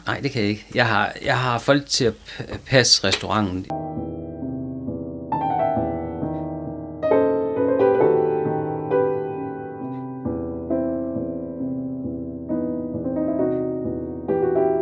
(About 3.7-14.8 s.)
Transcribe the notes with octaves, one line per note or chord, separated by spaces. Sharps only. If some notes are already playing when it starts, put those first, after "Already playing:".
Already playing: E2 D#3 E5 G5
E2
C3
E2
D#3 A5
G5
F#5
E5 G5
E2
D#3
D#3
D#5
F#2 A4 C5
F#2 B4
C5
G4 B4
B4
D#3 F#4 A4
D#3
F#2 G4 B4
F#2
C3
E2
E3 C4 E4
E2
C3
E2
E3 B3 D#4
E2
C4
D#4
E4
C3 D#4 F#4
E2
E3 G4
F#4
E4 G4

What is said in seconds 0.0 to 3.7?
Nej, det kan jeg ikke. Jeg har, jeg har folk til at passe restauranten.